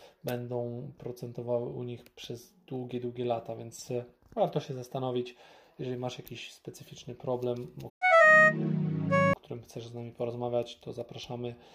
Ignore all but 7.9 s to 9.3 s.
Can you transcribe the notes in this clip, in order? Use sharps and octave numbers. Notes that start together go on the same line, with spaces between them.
F#5
E5
D#3 F#3 A3 E4 D#5
G#2 D#3 F#3 C#4
C#5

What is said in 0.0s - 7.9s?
będą procentowały u nich przez długie, długie lata, więc e, warto się zastanowić, Jeżeli masz jakiś specyficzny problem, o